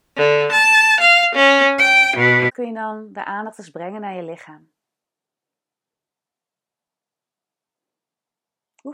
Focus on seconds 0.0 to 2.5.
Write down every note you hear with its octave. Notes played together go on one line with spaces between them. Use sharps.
D3
A5
F5
C#4
G5
B2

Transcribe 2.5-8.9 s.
kun je dan de aandacht eens brengen naar je lichaam. Hoe